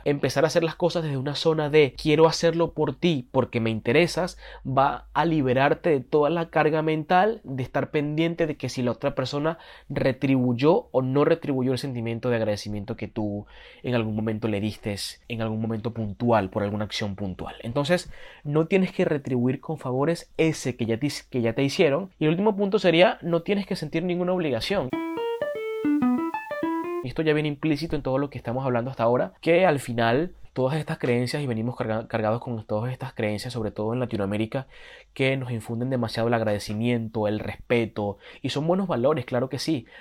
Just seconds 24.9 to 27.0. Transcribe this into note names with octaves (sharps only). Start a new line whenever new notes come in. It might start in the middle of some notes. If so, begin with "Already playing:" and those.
E4
A#4
D5
A4
D4
B3
E4
A5
D5
E4
F4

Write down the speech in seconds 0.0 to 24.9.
Empezar a hacer las cosas desde una zona de quiero hacerlo por ti porque me interesas va a liberarte de toda la carga mental de estar pendiente de que si la otra persona retribuyó o no retribuyó el sentimiento de agradecimiento que tú en algún momento le diste en algún momento puntual por alguna acción puntual. Entonces, no tienes que retribuir con favores ese que ya te, que ya te hicieron. Y el último punto sería, no tienes que sentir ninguna obligación.